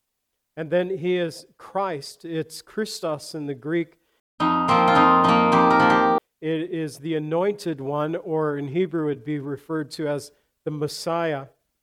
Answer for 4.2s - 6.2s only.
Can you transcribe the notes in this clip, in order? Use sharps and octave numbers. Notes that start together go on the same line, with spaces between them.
F2 D#4
F3 A#3 C4
F4
F2 D#4
F3 A#3 D#4
F2 G4
A#4
F3 A#3
G4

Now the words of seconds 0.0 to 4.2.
And then he is Christ. It's Christos in the Greek.